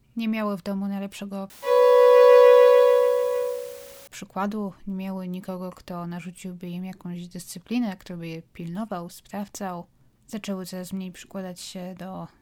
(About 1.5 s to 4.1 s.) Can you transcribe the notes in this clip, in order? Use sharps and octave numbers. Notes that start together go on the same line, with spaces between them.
B4 C#5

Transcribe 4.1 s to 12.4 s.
przykładu, nie miały nikogo, kto narzuciłby im jakąś dyscyplinę, kto by je pilnował, sprawdzał. Zaczęły coraz mniej przykładać się do